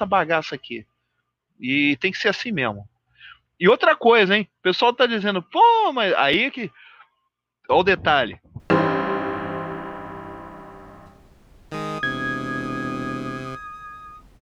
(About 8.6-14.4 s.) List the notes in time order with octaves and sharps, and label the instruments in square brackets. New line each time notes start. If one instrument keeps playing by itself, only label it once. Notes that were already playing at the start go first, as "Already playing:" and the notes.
[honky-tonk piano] A1 G2 E3 D#4 C5
[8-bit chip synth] D#3 G#3 [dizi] D#6
[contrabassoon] E1 [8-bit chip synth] C3 [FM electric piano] G#6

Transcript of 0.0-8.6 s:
bagaça aqui. E tem que ser assim mesmo. E outra coisa, hein? O pessoal tá dizendo, pô, mas aí que Olha o detalhe. O